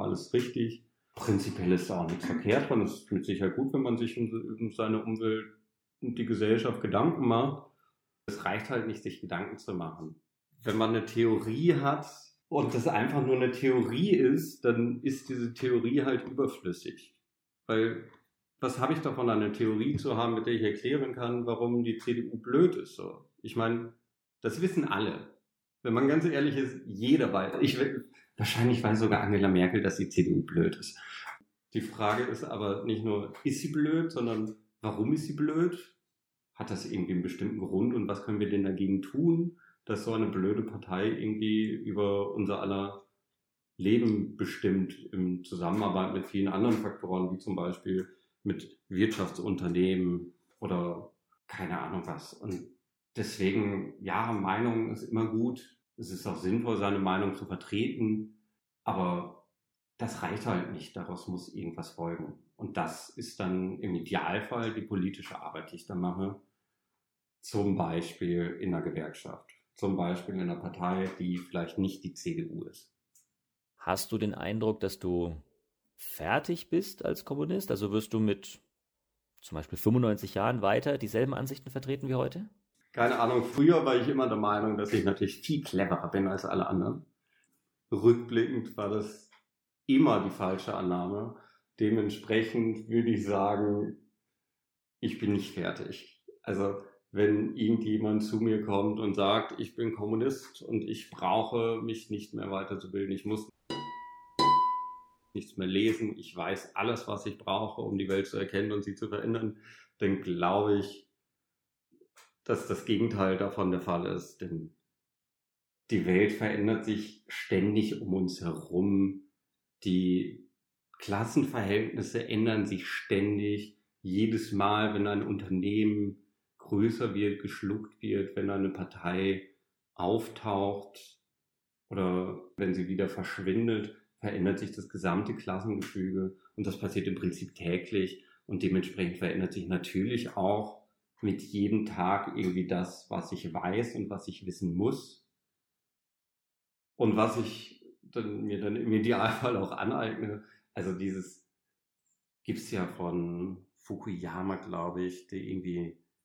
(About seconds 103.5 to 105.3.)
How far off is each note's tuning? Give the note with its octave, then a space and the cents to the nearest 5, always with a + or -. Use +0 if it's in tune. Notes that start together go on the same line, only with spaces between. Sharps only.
B5 -20
B5 +20